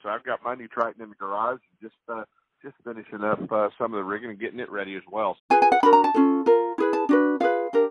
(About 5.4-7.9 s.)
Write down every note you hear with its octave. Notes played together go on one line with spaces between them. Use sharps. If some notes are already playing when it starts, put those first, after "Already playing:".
F4 G#4 B4 G#5
G#5
F#5
D4 F#4 A#4 B5
A#5
A5
C#4 F4 A4
F4 A#4
E4 G#4 B4
A5
D4 F#4 B4
F4 G#4 B4 F5
D4 G4 A#4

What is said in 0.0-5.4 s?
So I've got my new Triton in the garage and just uh, just finishing up uh, some of the rigging and getting it ready as well.